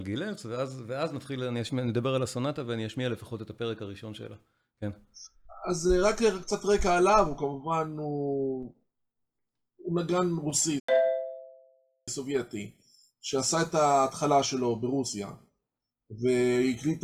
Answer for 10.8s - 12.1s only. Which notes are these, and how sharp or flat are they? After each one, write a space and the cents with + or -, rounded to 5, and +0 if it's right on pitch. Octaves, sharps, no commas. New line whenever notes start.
C5 +0 E5 +0